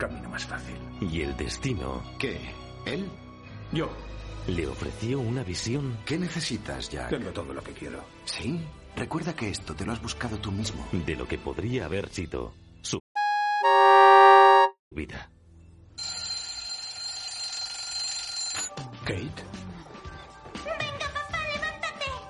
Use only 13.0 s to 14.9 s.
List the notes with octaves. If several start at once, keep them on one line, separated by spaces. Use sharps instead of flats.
G#5
G4 C#5 A#5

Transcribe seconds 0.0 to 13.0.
camino más fácil. Y el destino ¿Qué? ¿Él? Yo le ofreció una visión ¿Qué necesitas, Jack? tengo todo lo que quiero. ¿Sí? Recuerda que esto te lo has buscado tú mismo. de lo que podría haber sido su